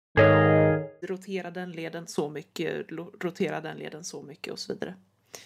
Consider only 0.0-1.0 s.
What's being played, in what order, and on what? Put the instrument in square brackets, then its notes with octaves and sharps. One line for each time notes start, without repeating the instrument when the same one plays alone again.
[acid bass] G#2 [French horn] D#3 [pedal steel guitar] G#4 D#5 F5 [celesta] A4 C#5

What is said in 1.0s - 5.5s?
Rotera den leden så mycket, rotera den leden så mycket och så vidare.